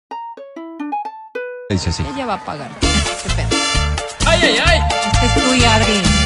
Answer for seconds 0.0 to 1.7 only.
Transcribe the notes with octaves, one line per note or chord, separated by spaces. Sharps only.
A#5
C#5
E4
D4
G#5
A5
B4